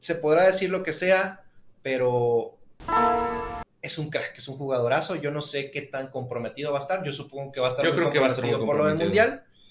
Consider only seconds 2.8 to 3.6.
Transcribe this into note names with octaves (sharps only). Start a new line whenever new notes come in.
A#3 E4 A4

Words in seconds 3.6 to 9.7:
es un crack, es un jugadorazo. Yo no sé qué tan comprometido va a estar. Yo supongo que va a estar Yo creo que va a estar por lo del mundial.